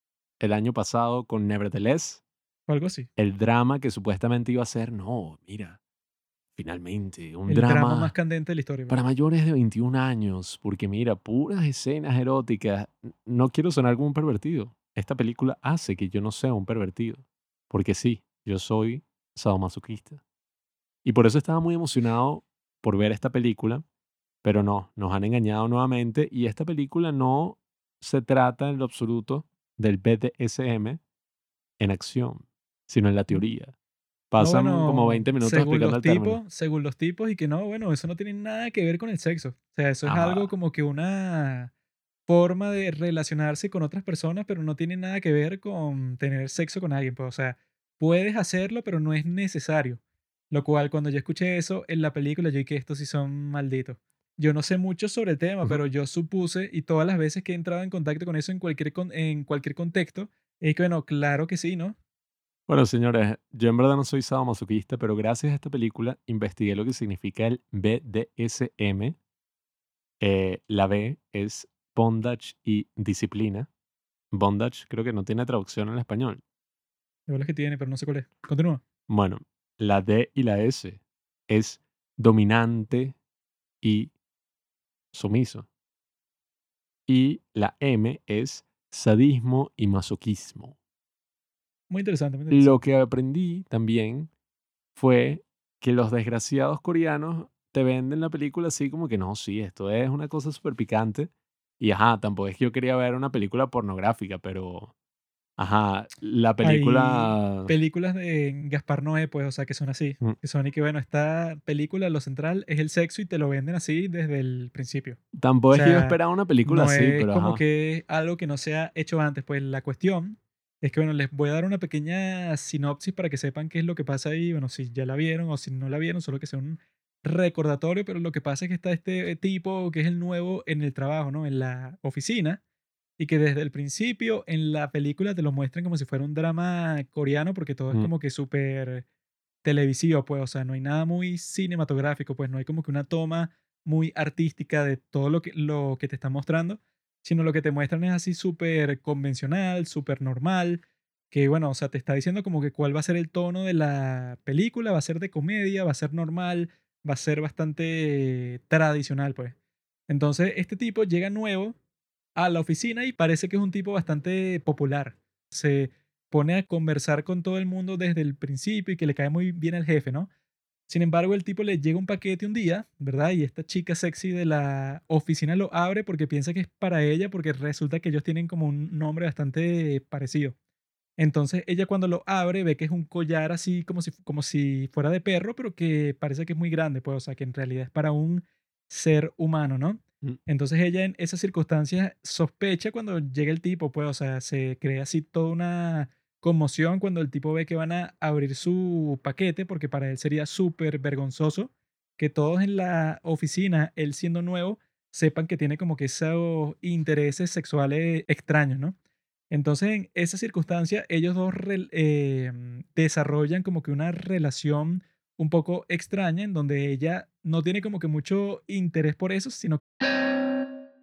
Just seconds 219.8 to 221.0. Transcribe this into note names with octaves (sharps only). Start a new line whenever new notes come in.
C4 C5 C#5 D#5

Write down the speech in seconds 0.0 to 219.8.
el año pasado con Nevertheless, O algo así. el drama que supuestamente iba a ser, no, mira, finalmente, un El drama, drama más candente de la historia. para pues. mayores de 21 años, porque mira, puras escenas eróticas. No quiero sonar como un pervertido. Esta película hace que yo no sea un pervertido, porque sí, yo soy sadomasoquista. Y por eso estaba muy emocionado por ver esta película, pero no, nos han engañado nuevamente y esta película no se trata en lo absoluto del BDSM en acción, sino en la teoría. No, Pasan bueno, como 20 minutos según explicando los el término. tipos, según los tipos, y que no, bueno, eso no tiene nada que ver con el sexo. O sea, eso es Ajá. algo como que una forma de relacionarse con otras personas, pero no tiene nada que ver con tener sexo con alguien. Pues, o sea, puedes hacerlo, pero no es necesario. Lo cual, cuando yo escuché eso en la película, yo dije, estos sí son malditos. Yo no sé mucho sobre el tema, pero yo supuse, y todas las veces que he entrado en contacto con eso en cualquier, con- en cualquier contexto, es que, bueno, claro que sí, ¿no? Bueno, señores, yo en verdad no soy sadomasoquista, pero gracias a esta película investigué lo que significa el BDSM. Eh, la B es bondage y disciplina. Bondage creo que no tiene traducción en español. De bolas que tiene, pero no sé cuál es. Continúa. Bueno, la D y la S es dominante y sumiso. Y la M es sadismo y masoquismo. Muy interesante, muy interesante. Lo que aprendí también fue que los desgraciados coreanos te venden la película así como que no, sí, esto es una cosa súper picante. Y ajá, tampoco es que yo quería ver una película pornográfica, pero ajá, la Hay película... películas de Gaspar Noé, pues, o sea, que son así. Mm, Que son y que, bueno, esta película, lo central es el sexo y te lo venden así desde el principio. Tampoco O es que yo sea, esperaba una película no así, es pero como ajá. que algo que no se ha hecho antes. Pues la cuestión es que, bueno, les voy a dar una pequeña sinopsis para que sepan qué es lo que pasa ahí. Bueno, si ya la vieron o si no la vieron, solo que sea un recordatorio, pero lo que pasa es que está este tipo que es el nuevo en el trabajo, ¿no? En la oficina. Y que desde el principio en la película te lo muestran como si fuera un drama coreano, porque todo es como que súper televisivo, pues, o sea, no hay nada muy cinematográfico, pues no hay como que una toma muy artística de todo lo que, lo que te están mostrando, sino lo que te muestran es así súper convencional, súper normal, que bueno, o sea, te está diciendo como que cuál va a ser el tono de la película, va a ser de comedia, va a ser normal, va a ser bastante tradicional, pues. Entonces, este tipo llega nuevo a la oficina y parece que es un tipo bastante popular. Se pone a conversar con todo el mundo desde el principio y que le cae muy bien al jefe, ¿no? Sin embargo, el tipo le llega un paquete un día, ¿verdad? Y esta chica sexy de la oficina lo abre porque piensa que es para ella, porque resulta que ellos tienen como un nombre bastante parecido. Entonces ella cuando lo abre ve que es un collar así como si, como si fuera de perro, pero que parece que es muy grande, pues, o sea, que en realidad es para un ser humano, ¿no? Mm, Entonces ella en esas circunstancias sospecha cuando llega el tipo, pues, o sea, se crea así toda una conmoción cuando el tipo ve que van a abrir su paquete, porque para él sería súper vergonzoso que todos en la oficina, él siendo nuevo, sepan que tiene como que esos intereses sexuales extraños, ¿no? Entonces, en esa circunstancia, ellos dos eh, desarrollan como que una relación un poco extraña en donde ella no tiene como que mucho interés por eso, sino